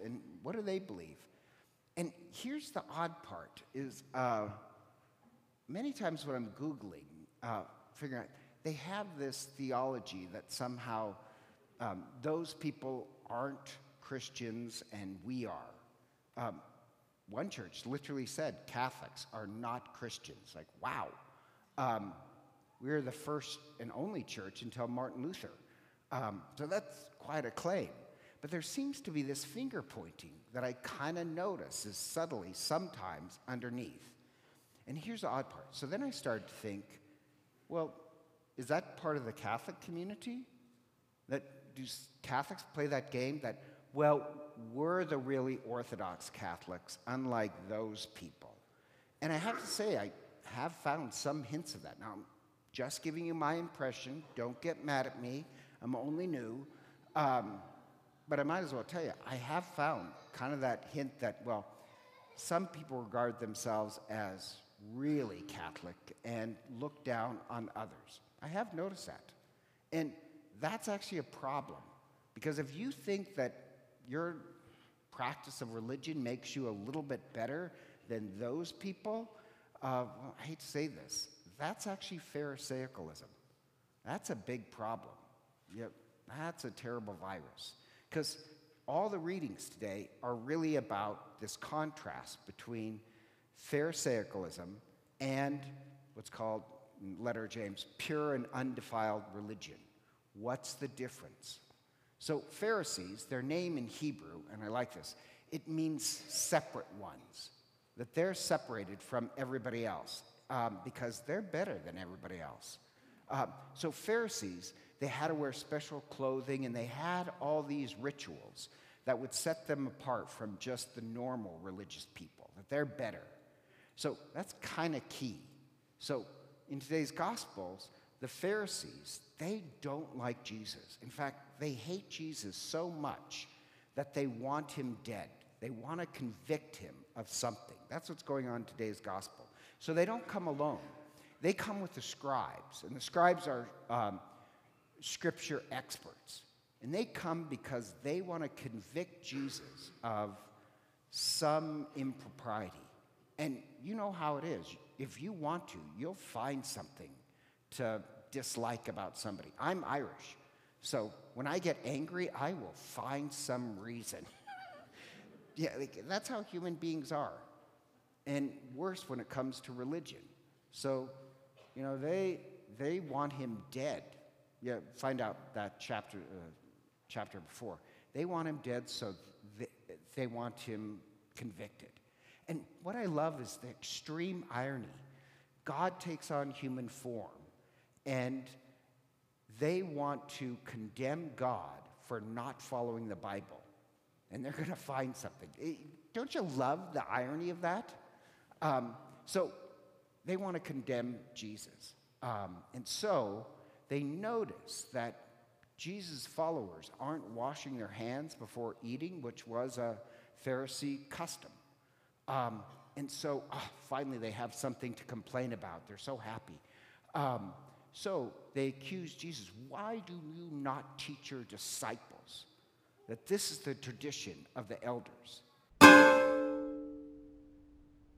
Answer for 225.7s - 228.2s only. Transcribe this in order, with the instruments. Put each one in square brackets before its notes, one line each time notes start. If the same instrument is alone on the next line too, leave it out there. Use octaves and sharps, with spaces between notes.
[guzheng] D4 A4 C5 G#5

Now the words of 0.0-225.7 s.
And what do they believe? And here's the odd part is uh, many times when I'm Googling, uh, figuring out, they have this theology that somehow um, those people aren't Christians and we are. Um, one church literally said Catholics are not Christians. Like, wow. Um, we're the first and only church until Martin Luther. Um, so that's quite a claim. But there seems to be this finger pointing that I kind of notice is subtly sometimes underneath. And here's the odd part. So then I started to think, well, is that part of the Catholic community? That do Catholics play that game that well, we're the really Orthodox Catholics, unlike those people. And I have to say, I have found some hints of that. Now, I'm just giving you my impression. Don't get mad at me. I'm only new. Um, but I might as well tell you, I have found kind of that hint that, well, some people regard themselves as really Catholic and look down on others. I have noticed that. And that's actually a problem. Because if you think that your practice of religion makes you a little bit better than those people, uh, well, I hate to say this, that's actually Pharisaicalism. That's a big problem. Yep, that's a terrible virus. Because all the readings today are really about this contrast between Pharisaicalism and what's called, letter James, pure and undefiled religion. What's the difference? So, Pharisees, their name in Hebrew, and I like this, it means separate ones, that they're separated from everybody else um, because they're better than everybody else. Uh, so, Pharisees, they had to wear special clothing and they had all these rituals that would set them apart from just the normal religious people, that they're better. So, that's kind of key. So, in today's Gospels, the Pharisees, they don't like Jesus. In fact, they hate Jesus so much that they want him dead. They want to convict him of something. That's what's going on in today's gospel. So they don't come alone. They come with the scribes, and the scribes are um, scripture experts. And they come because they want to convict Jesus of some impropriety. And you know how it is. If you want to, you'll find something to dislike about somebody. I'm Irish. So when I get angry, I will find some reason. yeah, like, that's how human beings are. and worse when it comes to religion. So, you know, they, they want him dead. Yeah, find out that chapter, uh, chapter before. They want him dead, so they, they want him convicted. And what I love is the extreme irony. God takes on human form, and they want to condemn God for not following the Bible. And they're going to find something. Eh, don't you love the irony of that? Um, so they want to condemn Jesus. Um, and so they notice that Jesus' followers aren't washing their hands before eating, which was a Pharisee custom. Um, and so oh, finally they have something to complain about. They're so happy. Um, so they accuse Jesus why do you not teach your disciples that this is the tradition of the elders?